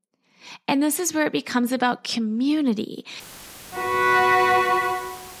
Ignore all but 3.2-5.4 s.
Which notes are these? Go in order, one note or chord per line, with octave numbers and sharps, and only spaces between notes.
F#4 B4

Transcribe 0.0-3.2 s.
And this is where it becomes about community.